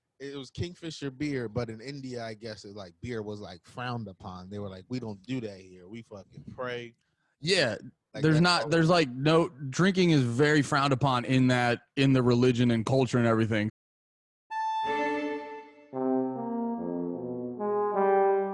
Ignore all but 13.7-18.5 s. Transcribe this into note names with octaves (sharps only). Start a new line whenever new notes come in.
A5
C#4 D4 A4
C3
A#3
F2
B2
G#3
G3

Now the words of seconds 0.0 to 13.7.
It was Kingfisher beer, but in India, I guess it like beer was like frowned upon. They were like, we don't do that here. We fucking pray. Yeah, Like, there's not there's like no drinking is very frowned upon in that in the religion and culture and everything.